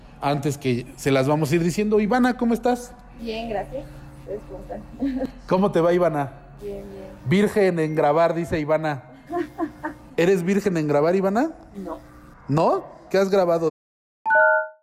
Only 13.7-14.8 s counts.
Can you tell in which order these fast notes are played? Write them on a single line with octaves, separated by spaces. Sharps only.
A5 F#6 D#5 F6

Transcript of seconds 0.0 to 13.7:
antes que se las vamos a ir diciendo. Ivana, ¿cómo estás? Bien, gracias. ¿Ustedes cómo te va, Ivana? Bien, bien. Virgen en grabar, dice Ivana. ¿Eres virgen en grabar, Ivana? No. ¿No? ¿Qué has grabado?